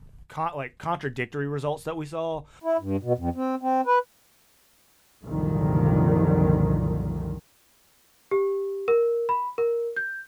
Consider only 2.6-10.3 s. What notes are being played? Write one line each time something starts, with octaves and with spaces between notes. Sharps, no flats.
E4
G2
B2
F2
C4
C4
B4
C2 F#2 A#2 D3 D#3 F3
G4
A#4
B5
A#4
G6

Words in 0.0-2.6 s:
con- like contradictory results that we saw.